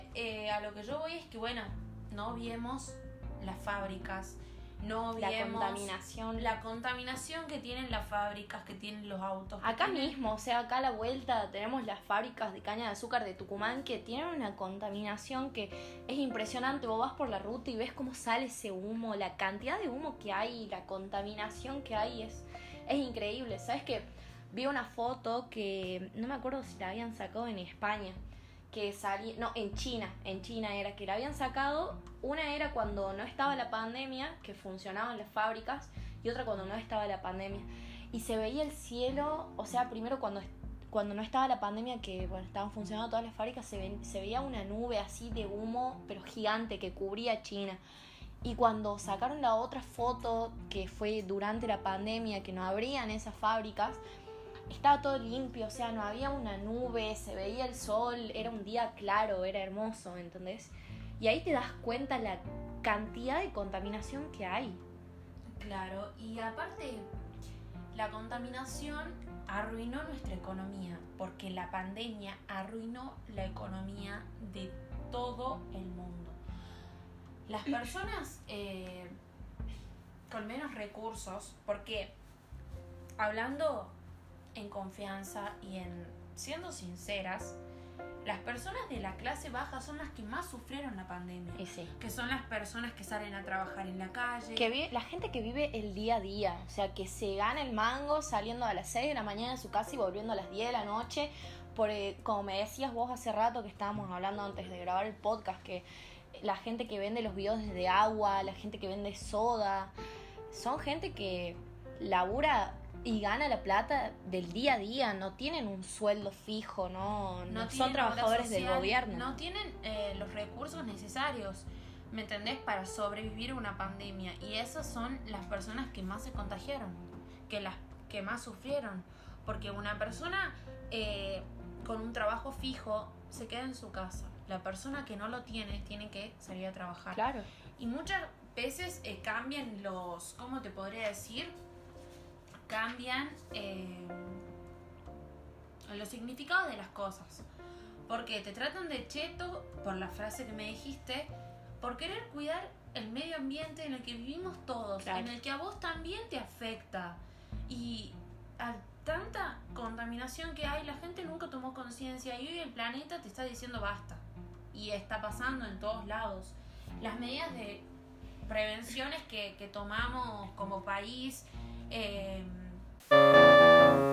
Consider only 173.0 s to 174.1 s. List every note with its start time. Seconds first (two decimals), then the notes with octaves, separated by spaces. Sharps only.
173.11 C#3 D5
173.34 E2 D5
173.57 E2
173.79 C#3